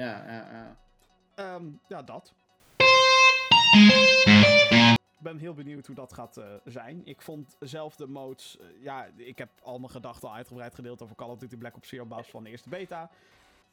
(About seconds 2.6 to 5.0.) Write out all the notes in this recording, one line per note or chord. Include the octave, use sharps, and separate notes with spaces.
C5
A#5
G#3
C5
G#2
D5
A#2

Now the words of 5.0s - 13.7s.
Ik ben heel benieuwd hoe dat gaat eh, zijn. Ik vond zelf de modes... eh, ja, ik heb al mijn gedachten al uitgebreid gedeeld over Call of Duty Black Ops 4 op basis van de eerste beta.